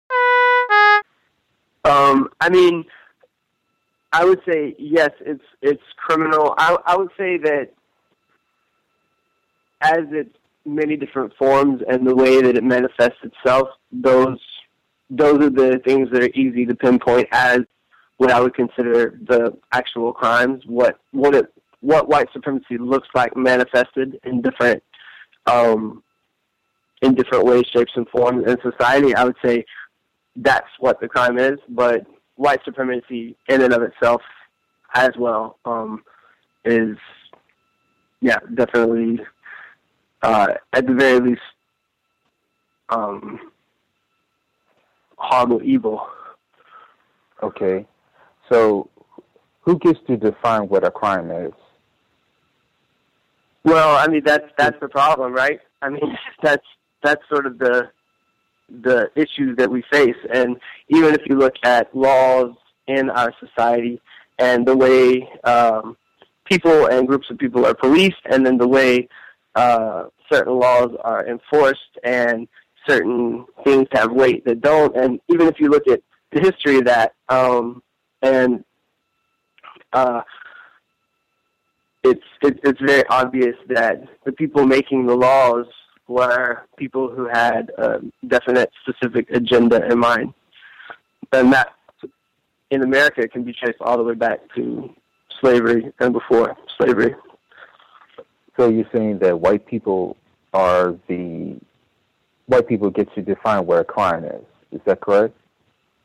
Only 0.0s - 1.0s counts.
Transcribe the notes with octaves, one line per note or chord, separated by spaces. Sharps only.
B4
G#4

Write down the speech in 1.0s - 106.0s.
Um, I mean, I would say yes, it's it's criminal. I I would say that as its many different forms and the way that it manifests itself, those those are the things that are easy to pinpoint as what I would consider the actual crimes. What what it what white supremacy looks like manifested in different um, in different ways, shapes, and forms in society. I would say that's what the crime is, but white supremacy in and of itself as well um, is, yeah, definitely, uh, at the very least, um, horrible evil. Okay, so who gets to define what a crime is? Well, I mean that's that's the problem, right? I mean that's that's sort of the the issue that we face, and even if you look at laws in our society and the way um, people and groups of people are policed, and then the way uh, certain laws are enforced, and certain things have weight that don't, and even if you look at the history of that, um, and uh, it's it, it's very obvious that the people making the laws were people who had a definite specific agenda in mind, and that in America can be traced all the way back to slavery and before slavery. So you're saying that white people are the white people get to define what a crime is. Is that correct?